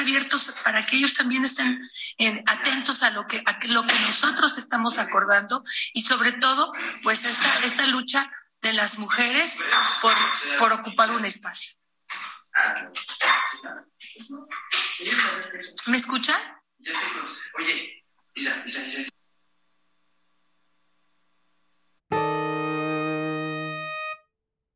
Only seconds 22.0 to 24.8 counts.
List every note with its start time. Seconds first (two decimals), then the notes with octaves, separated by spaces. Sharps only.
22.12 D#3 A4 D5 D#5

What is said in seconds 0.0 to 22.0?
abiertos para que ellos también estén atentos a lo, que, a lo que nosotros estamos acordando y sobre todo, pues esta, esta lucha de las mujeres por ocupar un espacio. ¿Me escuchan? Oye, Isa, Isa, Isa.